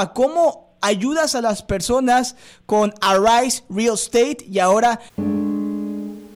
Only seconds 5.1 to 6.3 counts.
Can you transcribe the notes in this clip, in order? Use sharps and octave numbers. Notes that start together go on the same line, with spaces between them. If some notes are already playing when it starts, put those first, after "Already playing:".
G#3 A3 D4